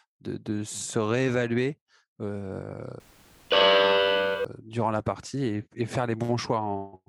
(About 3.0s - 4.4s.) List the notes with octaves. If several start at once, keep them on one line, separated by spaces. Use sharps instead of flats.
B4 D5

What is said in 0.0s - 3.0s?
de, de se réévaluer euh,